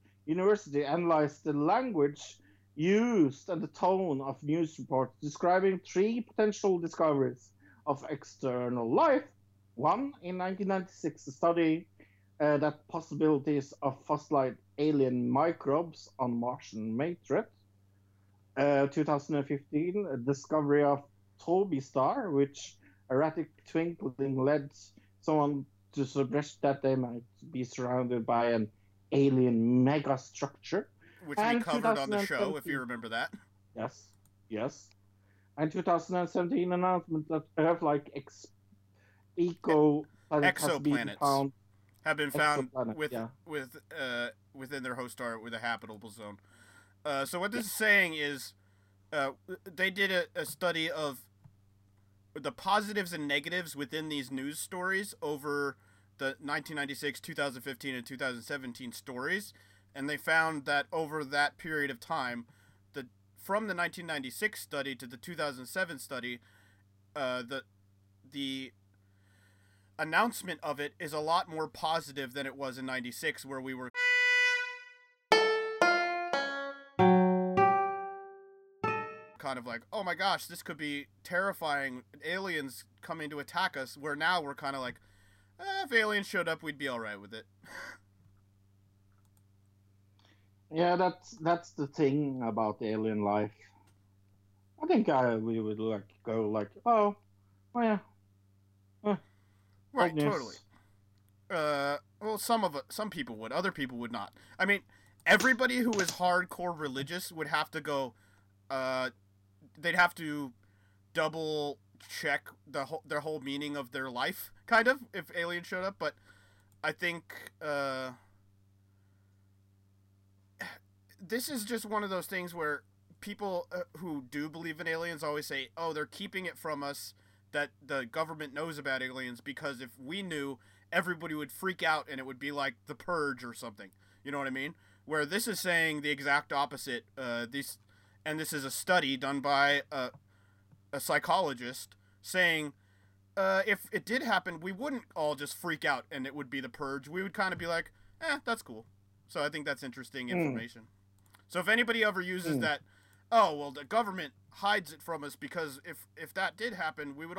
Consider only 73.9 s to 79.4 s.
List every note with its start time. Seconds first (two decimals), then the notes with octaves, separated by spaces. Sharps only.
73.96 B4
75.32 A4
75.82 F4
76.33 C#4
76.99 F#3 G5
77.57 G4
78.84 A4 D#5